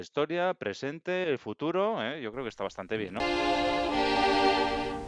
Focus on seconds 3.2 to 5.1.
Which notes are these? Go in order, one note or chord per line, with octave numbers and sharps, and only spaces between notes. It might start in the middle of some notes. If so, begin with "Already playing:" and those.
Already playing: D4 F4 G#4 C5 F5
A#3 D4 G4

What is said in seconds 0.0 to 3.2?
historia, presente, el futuro, ¿eh? yo creo que está bastante bien, ¿no?